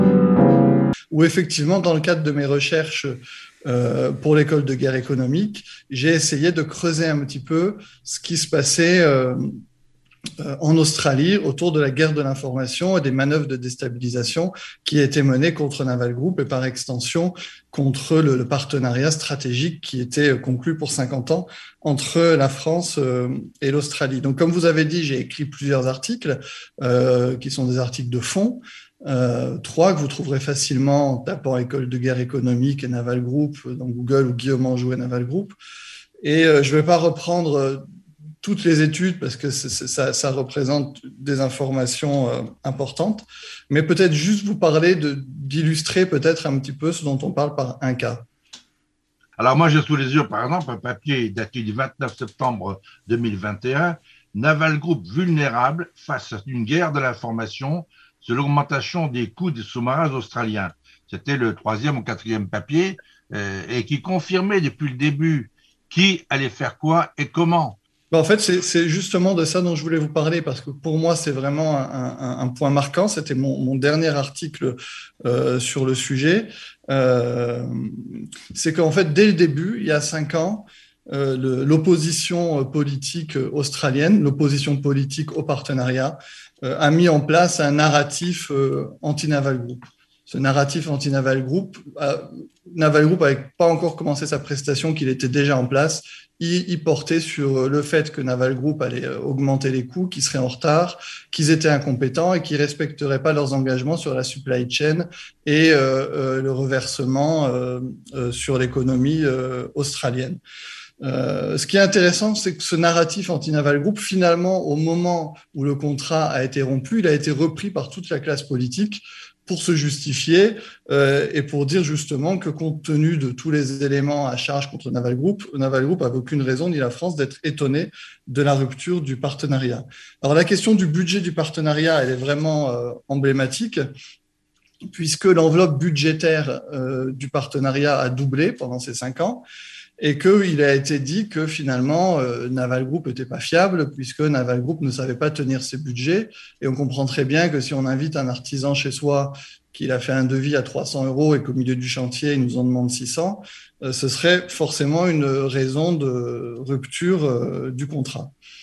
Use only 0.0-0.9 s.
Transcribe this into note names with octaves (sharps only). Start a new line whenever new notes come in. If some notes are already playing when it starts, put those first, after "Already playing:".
Already playing: F#2 D3 G3 B3
D#2 C#3 E3 G3 C4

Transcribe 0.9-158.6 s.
où effectivement, dans le cadre de mes recherches euh, pour l'école de guerre économique, j'ai essayé de creuser un petit peu ce qui se passait euh, en Australie autour de la guerre de l'information et des manœuvres de déstabilisation qui étaient menées contre Naval Group et par extension contre le, partenariat stratégique qui était conclu pour 50 ans entre la France euh, et l'Australie. Donc, comme vous avez dit, j'ai écrit plusieurs articles euh, qui sont des articles de fond. trois que vous trouverez facilement en tapant École de guerre économique et Naval Group dans Google ou Guillaume Anjou et Naval Group. Et je ne vais pas reprendre toutes les études parce que ça, représente des informations euh, importantes, mais peut-être juste vous parler d'illustrer peut-être un petit peu ce dont on parle par un cas. Alors moi j'ai sous les yeux par exemple un papier daté du 29 septembre 2021, Naval Group vulnérable face à une guerre de l'information sur l'augmentation des coûts des sous-marins australiens. C'était le troisième ou quatrième papier euh, et qui confirmait depuis le début qui allait faire quoi et comment. En fait, c'est justement de ça dont je voulais vous parler parce que pour moi, c'est vraiment un, point marquant. C'était mon, dernier article euh, sur le sujet. Euh, c'est qu'en fait, dès le début, il y a cinq ans, l'opposition politique australienne, l'opposition politique au partenariat, a mis en place un narratif anti-naval group ce narratif anti-Naval Group. Euh, Naval Group n'avait pas encore commencé sa prestation, qu'il était déjà en place. Il, portait sur le fait que Naval Group allait euh, augmenter les coûts, qu'ils seraient en retard, qu'ils étaient incompétents et qu'ils respecteraient pas leurs engagements sur la supply chain et euh, le reversement sur l'économie australienne. ce qui est intéressant, c'est que ce narratif anti-Naval Group, finalement, au moment où le contrat a été rompu, il a été repris par toute la classe politique pour se justifier euh, et pour dire justement que compte tenu de tous les éléments à charge contre Naval Group, Naval Group n'avait aucune raison, ni la France, d'être étonné de la rupture du partenariat. Alors la question du budget du partenariat, elle est vraiment euh, emblématique puisque l'enveloppe budgétaire euh, du partenariat a doublé pendant ces cinq ans et qu'il a été dit que finalement euh, Naval Group n'était pas fiable puisque Naval Group ne savait pas tenir ses budgets. Et on comprend très bien que si on invite un artisan chez soi qu'il a fait un devis à 300 euros et qu'au milieu du chantier, il nous en demande 600, euh, ce serait forcément une raison de rupture euh, du contrat.